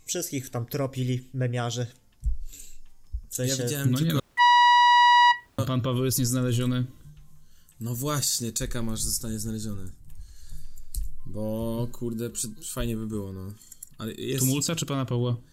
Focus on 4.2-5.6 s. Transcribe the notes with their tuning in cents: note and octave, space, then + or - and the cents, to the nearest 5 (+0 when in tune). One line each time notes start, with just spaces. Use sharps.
B5 -35